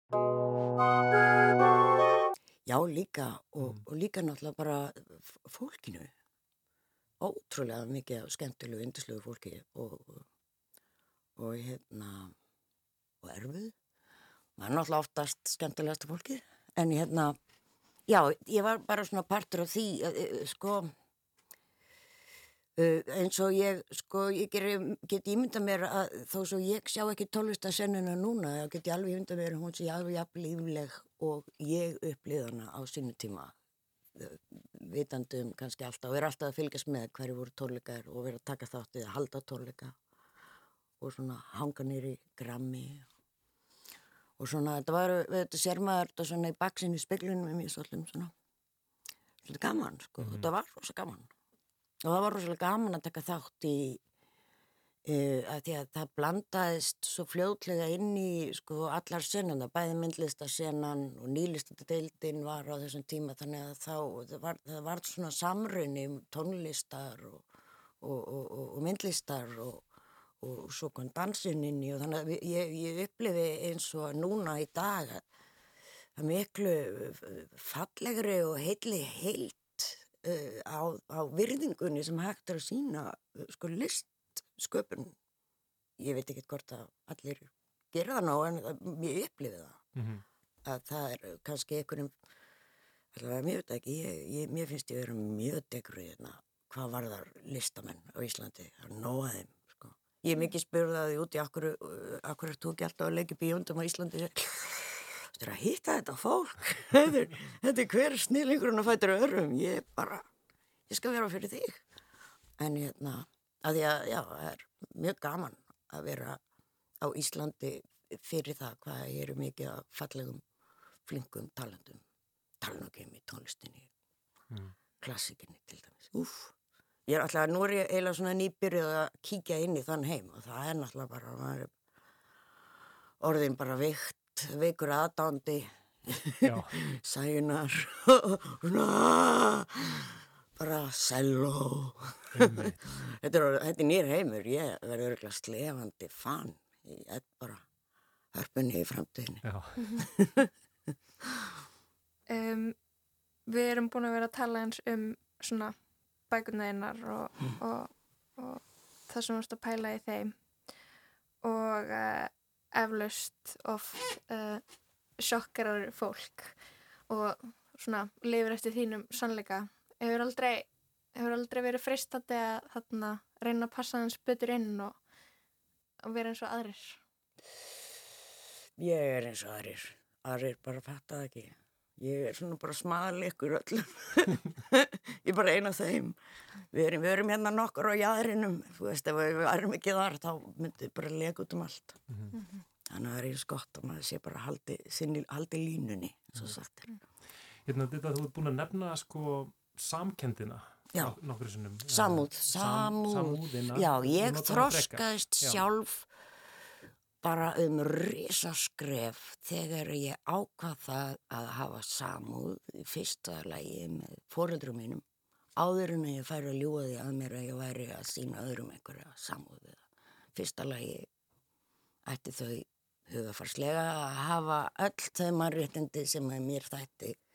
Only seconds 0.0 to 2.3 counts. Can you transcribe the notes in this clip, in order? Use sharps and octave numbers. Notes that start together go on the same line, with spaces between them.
B2 G#3
F#5 C6 D#6
G#4 F6 G#6
F#4 G4 A4 C5 C#6
D#5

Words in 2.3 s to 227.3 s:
Já, líka og, og líka náttúrulega bara fólkinu. Ótrúlega mikið skemmtilegu, indislegu fólki og, og hérna og erfið. Maður er náttúrulega oftast skemmtilegasta fólki en hérna já, ég var bara svona partur af því eh, sko Uh, eins og ég, sko, ég geri, get ímynda mér að þó svo ég sjá ekki tónlistasennuna núna, þá get ég alveg ímynda mér að hún sé alveg jafn lífleg og ég upplýðana á sínu tíma. Uh, vitandi um kannski alltaf og er alltaf að fylgjast með hverju voru tónleikar og vera að taka þátt við að halda tónleika og svona hanga nýri grammi. Og svona, þetta var, þetta sér maður þetta svona í baksinu speglunum með mér svolítið svona, svolítið gaman, sko, þetta var rosa gaman og það var rosalega gaman að taka þátt í uh, að því að það blandaðist svo fljótlega inn í sko allar senuna, bæði myndlistasenan og nýlistadeildin var á þessum tíma þannig að þá það var, það var svona samrunni um tónlistar og, og, og, og, myndlistar og, svo kom dansininni og þannig að ég, ég upplifi eins og núna í dag að miklu fallegri og heilli heilt uh, á, á virðingunni sem hægt er að sína uh, sko listsköpun ég veit ekki hvort að allir gera það ná en það- ég upplifi það Mhm. að það er kannski einhverjum allavega veit ekki, ég, ég, mér finnst ég vera mjög degruð hérna, hvað var þar listamenn á Íslandi, að þeim, sko. Ég er mikið spurðið að því út í akkur, akkur er þú ekki alltaf að leggja bíóndum á Íslandi, þetta er að hitta þetta fólk, þetta er, er hver snillingurinn að fæta öðrum, ég bara, ég skal vera fyrir þig. En hérna, að því að, já, það er mjög gaman að vera á Íslandi fyrir það hvað ég eru mikið að fallegum, flinkum talandum, talanogum í tónlistinni, klassikinni til dæmis. Úf, ég er alltaf, nú er ég eiginlega svona nýbyrjuð að kíkja inn í þann heim og það er náttúrulega bara, orðin bara veikt, veikur aðdándi, sænar, bara selló. Þetta er, þetta er nýr heimur, ég verður örgulega slefandi fann í ett bara hörpunni í framtíðinni. Um, við erum búin að vera að tala eins um svona bækunæðinar og, og, og það sem varst að pæla í þeim. Og uh, eflaust oft uh, sjokkarar fólk og svona lifir eftir þínum sannleika. Hefur aldrei, hefur aldrei verið freistandi að þarna, reyna að passa hans betur inn og, og vera eins og aðrir? Ég er eins og aðrir, aðrir bara fatta það ekki. Ég er svona bara smaðleikur öllum. ég er bara eina þeim. Við erum, við erum hérna nokkur á jæðrinum, þú veist, ef við erum ekki þar þá myndum við bara lega út um allt. Þannig að það er eins gott að maður sé bara haldi, sinni, haldi línunni, svo sagt er. hérna þetta þú ert búin að nefna sko samkendina Já. Samúð, Sam- samúð. Samúðina. Já, ég þroskaðist Já. Bara um risaskref þegar ég ákvað það að hafa samúð í fyrsta lagi með fóreldrum mínum áður en ég færi að ljúga því að mér að ég væri að sína öðrum einhverja samúð fyrsta lagi ætti þau hugafarslega að hafa öll þau mannréttindi sem að mér þætti